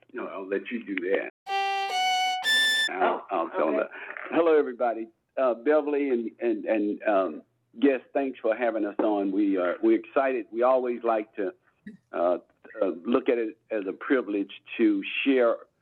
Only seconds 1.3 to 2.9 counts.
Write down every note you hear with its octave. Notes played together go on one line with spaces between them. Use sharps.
G4
F#5
A6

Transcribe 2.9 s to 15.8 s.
I'll, Oh, I'll tell okay. them. Hello, everybody. Uh, Beverly and and and um, yes, thanks for having us on. We are we're excited. We always like to uh, uh, look at it as a privilege to share